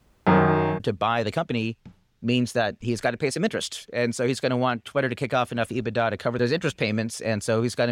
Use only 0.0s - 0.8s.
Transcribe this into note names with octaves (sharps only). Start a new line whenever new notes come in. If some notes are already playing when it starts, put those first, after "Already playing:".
F#2 D#3 F#3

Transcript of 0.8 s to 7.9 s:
to buy the company means that he's got to pay some interest, and so he's going to want Twitter to kick off enough EBITDA to cover those interest payments, and so he's got to